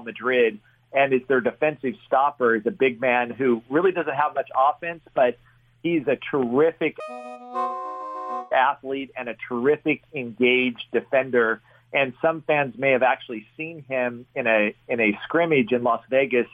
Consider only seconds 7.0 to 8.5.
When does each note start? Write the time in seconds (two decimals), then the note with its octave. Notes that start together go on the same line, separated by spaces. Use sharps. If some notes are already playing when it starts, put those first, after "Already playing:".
Already playing: D#5
7.09 B3
7.24 B3
7.39 B3
7.54 F#4 C5
7.69 F#4
7.84 D#4
7.99 D#4
8.14 F#4
8.29 B3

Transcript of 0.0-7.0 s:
Madrid, and is their defensive stopper, is a big man who really doesn't have much offense, but he's a terrific